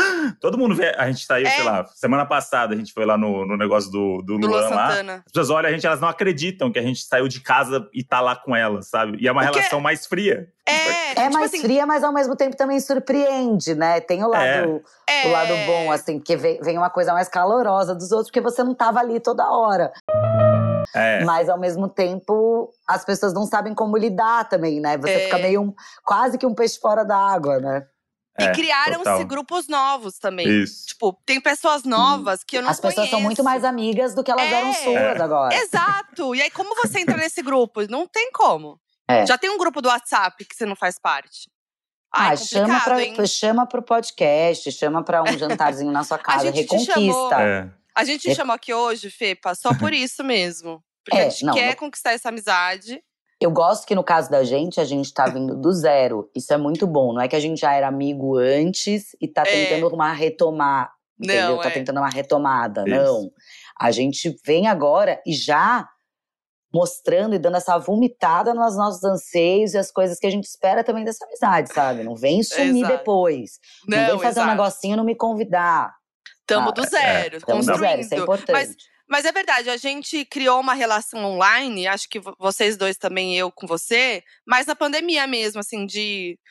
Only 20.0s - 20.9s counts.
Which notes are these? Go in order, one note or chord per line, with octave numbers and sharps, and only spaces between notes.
D#5
A2
E5
A2
D#5
E3 D5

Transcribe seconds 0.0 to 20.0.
Ah! Todo mundo vê. A gente saiu, é. sei lá, semana passada, a gente foi lá no, no negócio do, do, do Luan lá. As pessoas olham a gente, elas não acreditam que a gente saiu de casa e tá lá com elas, sabe? E é uma Porque relação mais fria. É, é tipo mais assim, fria, mas ao mesmo tempo também surpreende, né? Tem o lado lado, É. o lado bom, assim, porque vem, uma coisa mais calorosa dos outros, porque você não tava ali toda hora.